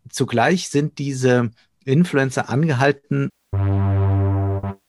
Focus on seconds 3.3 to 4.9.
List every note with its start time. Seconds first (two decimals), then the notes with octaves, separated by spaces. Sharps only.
3.53 G2
4.63 G2